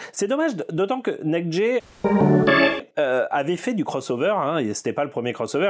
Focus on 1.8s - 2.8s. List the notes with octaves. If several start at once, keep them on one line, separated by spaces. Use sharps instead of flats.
G3 G#3 A#4
D3 F#3 A3
C#4 E4 G#4 C#5 D5 A5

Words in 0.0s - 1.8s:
C'est dommage, d'autant que NetJ